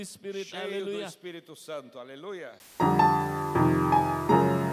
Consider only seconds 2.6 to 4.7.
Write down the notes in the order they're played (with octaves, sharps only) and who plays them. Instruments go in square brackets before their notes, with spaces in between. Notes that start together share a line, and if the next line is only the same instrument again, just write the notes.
[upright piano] F2 D3 G3 A#5
A5
F2 C3 D#3
G#5
F#2 C#3 F3 G#3 A#5